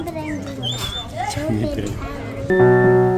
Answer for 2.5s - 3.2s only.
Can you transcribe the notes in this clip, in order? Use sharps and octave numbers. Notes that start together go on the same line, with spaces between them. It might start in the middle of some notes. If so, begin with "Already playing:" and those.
Already playing: F#3 A6
B2
F#3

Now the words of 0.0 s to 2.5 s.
Mi prendi,